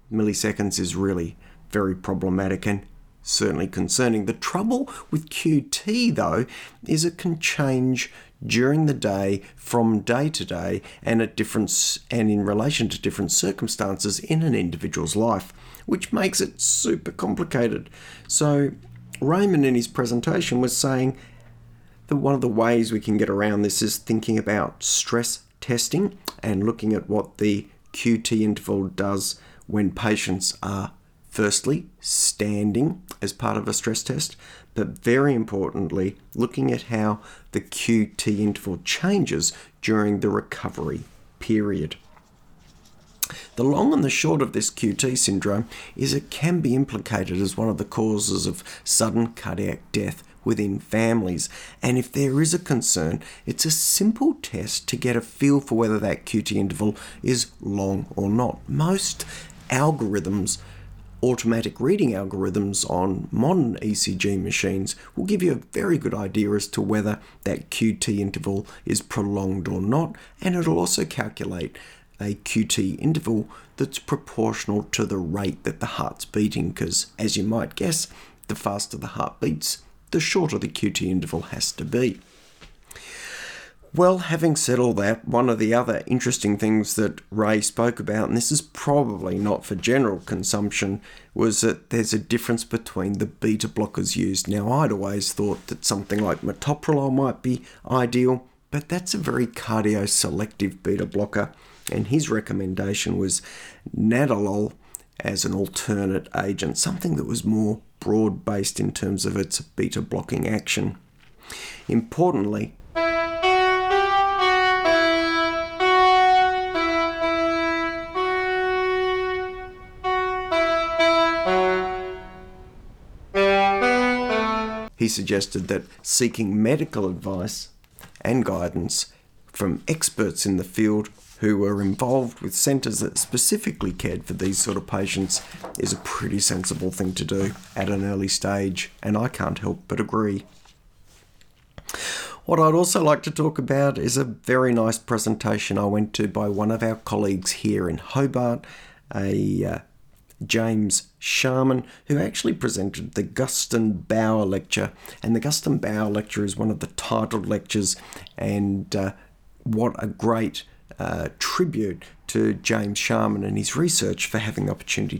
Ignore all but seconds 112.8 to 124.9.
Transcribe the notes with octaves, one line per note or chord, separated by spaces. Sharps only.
E4
F#4
G4
F#4
E4
F#4
E4
E4
F#4
F#4
E4
E4
F#3
G3
B3
A3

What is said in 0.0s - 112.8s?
milliseconds is really very problematic and certainly concerning. The trouble with QT, though, is it can change during the day, from day to day, and at different and in relation to different circumstances in an individual's life, which makes it super complicated. So, Raymond in his presentation was saying that one of the ways we can get around this is thinking about stress testing and looking at what the QT interval does when patients are Firstly, standing as part of a stress test, but very importantly, looking at how the QT interval changes during the recovery period. The long and the short of this QT syndrome is it can be implicated as one of the causes of sudden cardiac death within families. And if there is a concern, it's a simple test to get a feel for whether that QT interval is long or not. Most algorithms automatic reading algorithms on modern ECG machines will give you a very good idea as to whether that QT interval is prolonged or not, and it'll also calculate a QT interval that's proportional to the rate that the heart's beating, because as you might guess, the faster the heart beats, the shorter the QT interval has to be. Well, having said all that, one of the other interesting things that Ray spoke about, and this is probably not for general consumption, was that there's a difference between the beta blockers used. Now, I'd always thought that something like metoprolol might be ideal, but that's a very cardioselective beta blocker, and his recommendation was nadolol as an alternate agent, something that was more broad based in terms of its beta blocking action. Importantly,